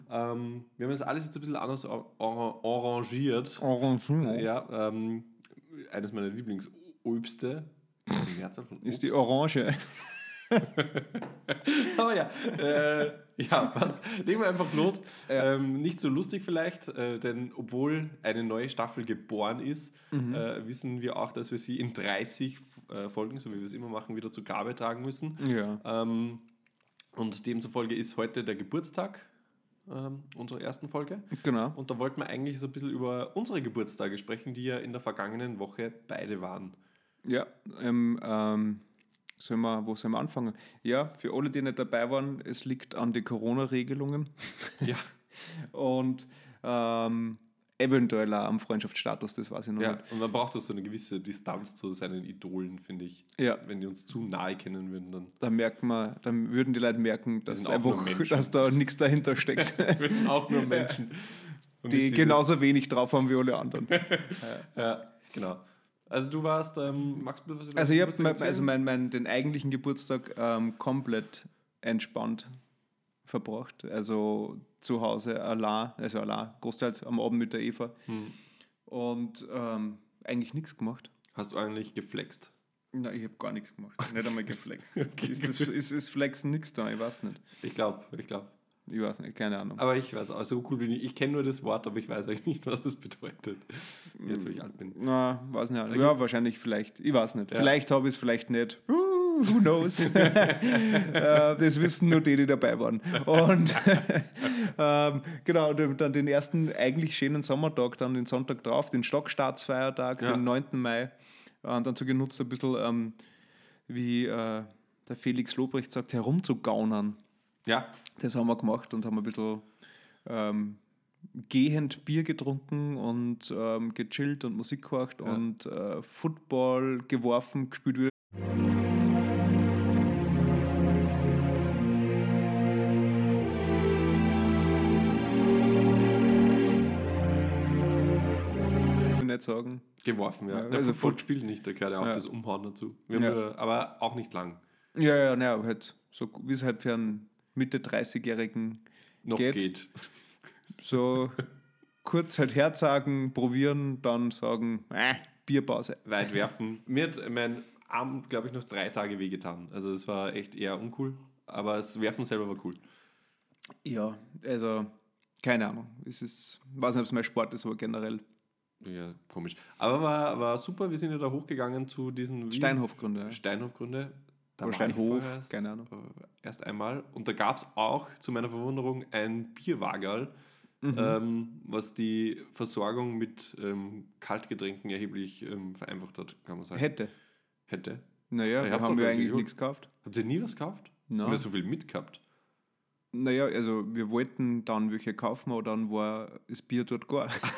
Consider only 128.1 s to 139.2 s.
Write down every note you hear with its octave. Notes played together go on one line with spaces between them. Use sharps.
G2 F3 A#3
E2 C#3 F3
A#2 F3 A#3
E2 E3 A3 E4 G4
A#2 G3 A#3 C#4 G4
F2 D3 F3
E2 C#3 G3 C#4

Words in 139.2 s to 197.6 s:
ich nicht sagen. geworfen, ja. Ja, also Football Foot- spielt nicht, da gehört ja auch Ja. das Umhauen dazu. Ja. nur, aber auch nicht lang. Ja, ja, naja, halt, so wie es halt für einen Mitte 30-Jährigen Noch Geht. geht. so kurz halt herzagen, probieren, dann sagen, äh, Bierpause. weit werfen. Mir hat mein Arm, glaube ich, noch drei Tage wehgetan. Also es war echt eher uncool. Aber das Werfen selber war cool. Ja, also keine Ahnung. Es ist, weiß nicht, ob es mein Sport ist, aber generell Ja, komisch. Aber war, war super. Wir sind ja da hochgegangen zu diesen Steinhofgründe. Steinhofgründe. Da Oder Steinhof, erst, keine Ahnung. äh, Erst einmal. Und da gab es auch zu meiner Verwunderung ein Bierwagerl, Mhm. ähm, was die Versorgung mit ähm, Kaltgetränken erheblich ähm, vereinfacht hat, kann man sagen. Hätte. Hätte. Naja, wir habt haben ja welche eigentlich nichts gekauft. Habt ihr nie was gekauft? Nein. Haben wir so viel mitgehabt? Naja, also wir wollten dann welche kaufen, aber dann war das Bier dort gar.